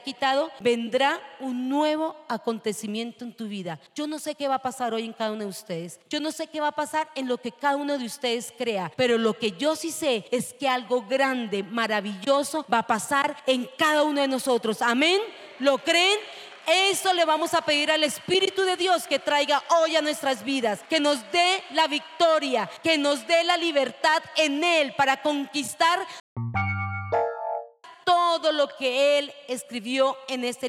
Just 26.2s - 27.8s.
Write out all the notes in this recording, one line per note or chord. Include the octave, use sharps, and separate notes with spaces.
A#2
G2 G5 D6 F6 C#7
A#4 D5 E5 F5 G#5 A5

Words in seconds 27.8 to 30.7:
todo lo que Él escribió en este